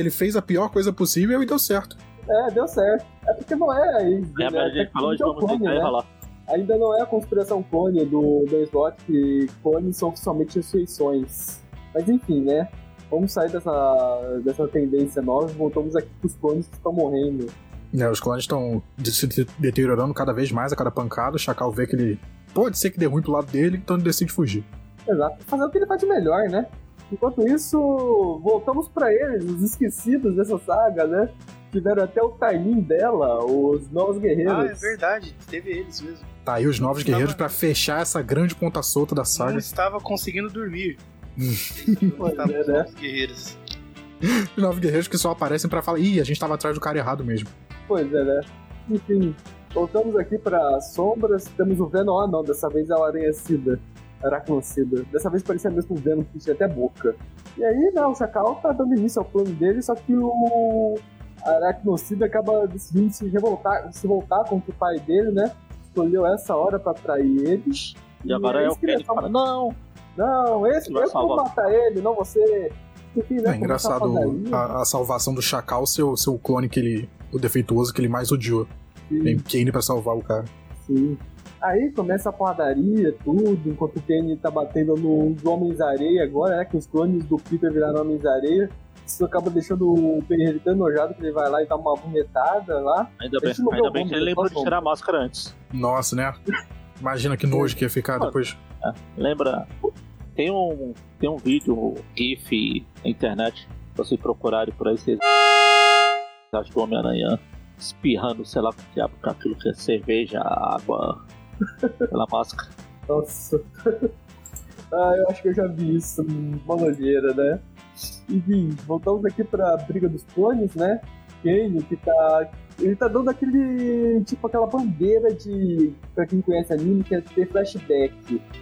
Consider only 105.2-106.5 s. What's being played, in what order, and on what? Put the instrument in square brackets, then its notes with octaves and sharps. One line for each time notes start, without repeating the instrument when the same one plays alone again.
[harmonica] G#4 F5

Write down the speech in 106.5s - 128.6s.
acham do Homem-Aranha espirrando, sei lá, com que diabo é aquilo que é cerveja, água, pela máscara. Nossa. ah, eu acho que eu já vi isso, uma nojeira, né? Enfim, voltamos aqui pra briga dos clones, né? Kane, que tá. Ele tá dando aquele. Tipo, aquela bandeira de. Pra quem conhece anime, que é ter flashback.